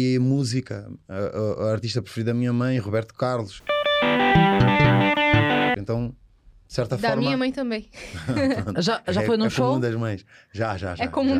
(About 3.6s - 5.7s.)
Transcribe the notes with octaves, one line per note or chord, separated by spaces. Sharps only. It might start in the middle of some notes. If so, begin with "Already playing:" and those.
D5
D5
B3
G4
E3 G3
G2
B2
D4
D3
G2 B2
D4
D4
A2 D3
B3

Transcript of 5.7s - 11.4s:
Então, de certa Da forma. minha mãe também. Já, já é, foi no é show? comum das mães. Já, já, já. é comum já.